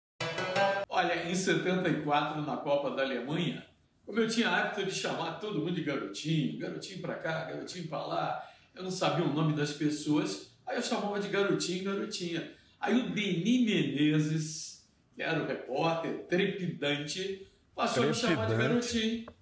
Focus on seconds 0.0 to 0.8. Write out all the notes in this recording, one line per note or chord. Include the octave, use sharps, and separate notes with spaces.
E3
F#3
G3 B3